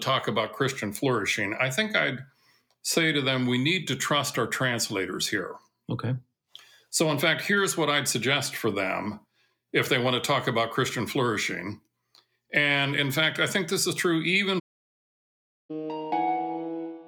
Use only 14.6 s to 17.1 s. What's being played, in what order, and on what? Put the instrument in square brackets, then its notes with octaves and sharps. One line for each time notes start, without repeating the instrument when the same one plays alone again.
[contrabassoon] D#3
[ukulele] A#5
[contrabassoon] E3 [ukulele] F#5 G#5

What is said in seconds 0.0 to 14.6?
talk about Christian flourishing, I think I'd say to them, we need to trust our translators here. Okay. So, in fact, here's what I'd suggest for them if they want to talk about Christian flourishing. And in fact, I think this is true even